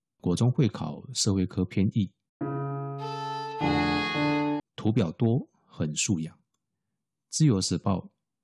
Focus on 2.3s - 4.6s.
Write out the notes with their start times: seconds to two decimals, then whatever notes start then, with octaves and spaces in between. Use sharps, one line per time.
2.41 C#3
3.00 A4
3.60 F1 D3 F#4 G#4
4.14 D3